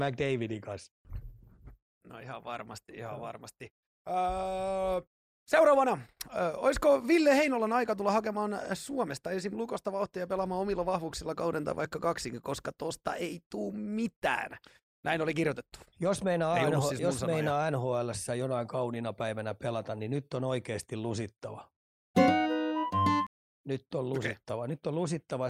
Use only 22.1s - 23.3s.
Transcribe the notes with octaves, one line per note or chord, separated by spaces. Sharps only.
B3 C#4 C5 F#5
D#4
B4
B5
G2 C6
D4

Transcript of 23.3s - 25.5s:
Nyt on lusittava. Okay. Nyt on lusittava